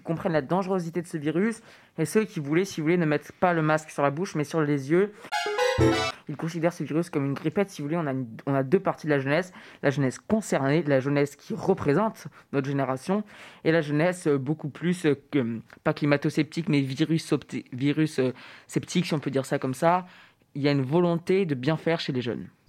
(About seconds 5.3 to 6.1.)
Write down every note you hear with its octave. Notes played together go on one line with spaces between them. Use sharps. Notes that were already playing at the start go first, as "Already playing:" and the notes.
F5 F#5 G#5 F6 G6 G#6
G#4
B4 C5 G#5 A#5 B6
F#2 B2 C4 E4 A4 A#6
E5 F#5 B5 D6 E6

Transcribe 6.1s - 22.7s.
Ils considèrent ce virus comme une grippette. Si vous voulez, on a, on a deux parties de la jeunesse la jeunesse concernée, la jeunesse qui représente notre génération, et la jeunesse euh, beaucoup plus euh, pas climato-sceptique, mais virus euh, sceptique, si on peut dire ça comme ça. Il y a une volonté de bien faire chez les jeunes.